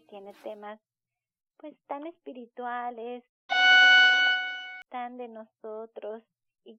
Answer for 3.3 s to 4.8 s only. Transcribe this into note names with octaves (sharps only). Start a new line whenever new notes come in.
F#5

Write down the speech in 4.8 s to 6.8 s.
tan de nosotros y